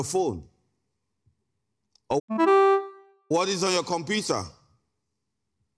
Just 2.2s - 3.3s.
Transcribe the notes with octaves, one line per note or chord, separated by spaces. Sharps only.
A3
E4
G4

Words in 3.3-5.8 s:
what is on your computer.